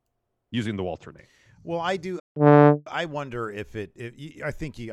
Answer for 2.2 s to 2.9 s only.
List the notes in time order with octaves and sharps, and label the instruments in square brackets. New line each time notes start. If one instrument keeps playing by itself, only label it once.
[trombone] D3